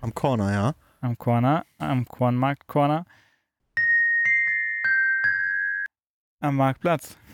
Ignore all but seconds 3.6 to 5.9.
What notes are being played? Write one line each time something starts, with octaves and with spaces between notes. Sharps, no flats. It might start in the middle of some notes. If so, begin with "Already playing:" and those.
A#6
C7
A6
G6
G#6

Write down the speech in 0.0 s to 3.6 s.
Am Corner, ja. Am Corner, am Kornmarkt Corner,